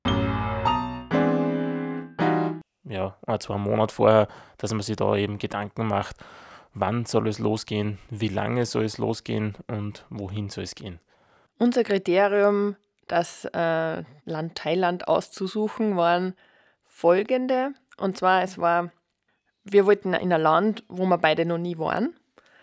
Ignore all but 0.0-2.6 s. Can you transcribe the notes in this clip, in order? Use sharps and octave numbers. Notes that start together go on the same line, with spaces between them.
A1 F#2 G7
B1 A5 A#5 D#6 F7
E3 G#3 B3 C4 D4
E3 G3 D#4 F4 F#4